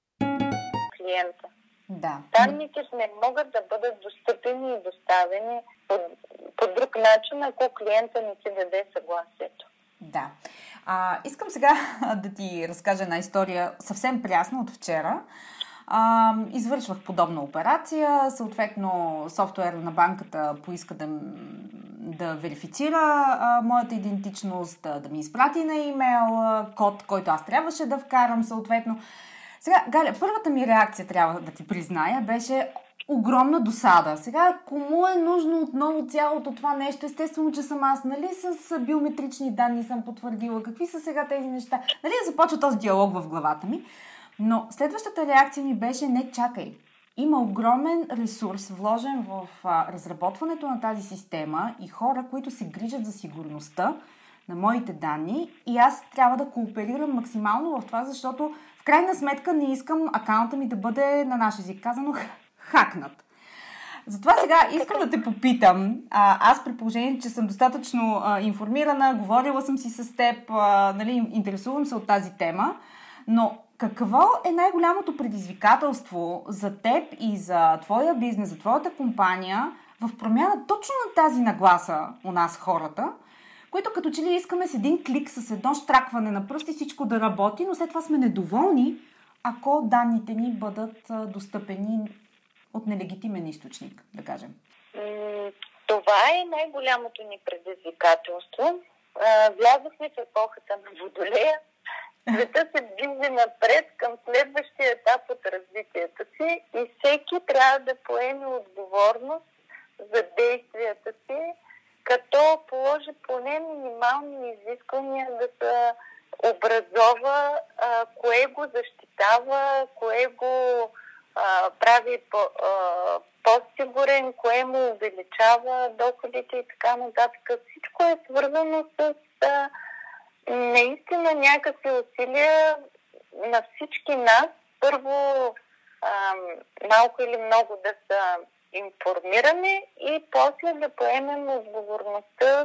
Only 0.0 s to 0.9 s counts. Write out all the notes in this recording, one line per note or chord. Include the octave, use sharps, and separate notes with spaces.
C#4
C#4
F#5
A#5